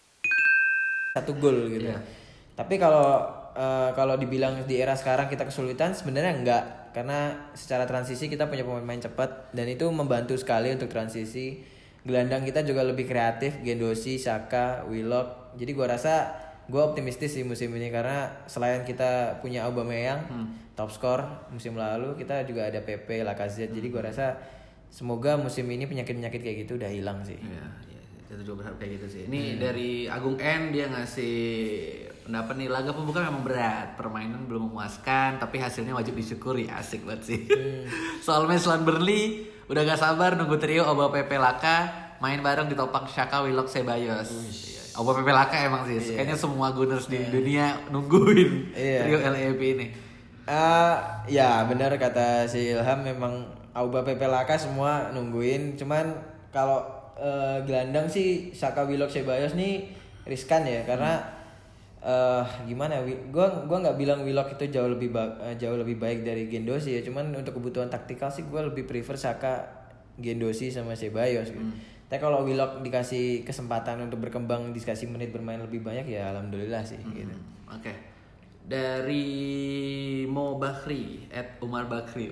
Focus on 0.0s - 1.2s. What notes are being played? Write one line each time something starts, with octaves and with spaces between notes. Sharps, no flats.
D#7
G6
E7
G6